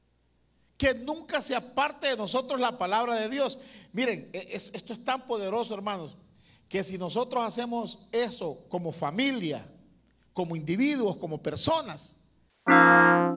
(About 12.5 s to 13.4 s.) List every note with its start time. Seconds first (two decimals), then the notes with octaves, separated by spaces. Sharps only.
12.68 F3 A#3 C#4 D#4 E6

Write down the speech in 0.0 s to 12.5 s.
Que nunca se aparte de nosotros la palabra de Dios. Miren, e, esto es tan poderoso, hermanos que si nosotros hacemos eso como familia, como individuos, como personas,